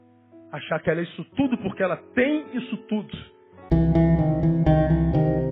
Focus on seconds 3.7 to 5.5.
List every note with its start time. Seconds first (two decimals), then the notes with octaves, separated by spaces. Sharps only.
3.71 C2 E3
3.95 E3
4.19 C3 D#3
4.43 E3
4.66 C2 D#3
4.90 E3
5.13 C3 D#3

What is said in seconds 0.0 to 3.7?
Achar que ela é isso tudo porque ela tem isso tudo.